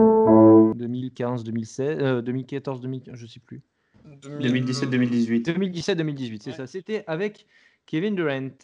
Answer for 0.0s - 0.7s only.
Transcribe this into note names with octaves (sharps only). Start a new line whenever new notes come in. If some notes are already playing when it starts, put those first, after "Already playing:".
Already playing: A3
A2 E4